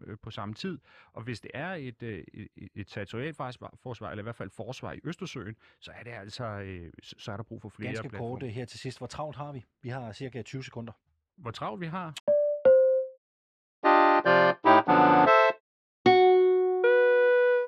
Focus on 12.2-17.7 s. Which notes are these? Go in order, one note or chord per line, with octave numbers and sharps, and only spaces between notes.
D5
C5
D4 F4 G4 D#5
C3 F3 F4 D5 G6
A2 D#4 E4 G4
F#2 D3 F3 F#3 B3 D4
A4 C5 E5
F#4
B4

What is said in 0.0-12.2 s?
på samme tid, og hvis det er et, øh, et, territorialt forsvar, eller i hvert fald forsvar i Østersøen, så er det altså, øh, så er der brug for flere Ganske platforme. kort her til sidst. Hvor travlt har vi? Vi har cirka 20 sekunder. Hvor travlt vi har?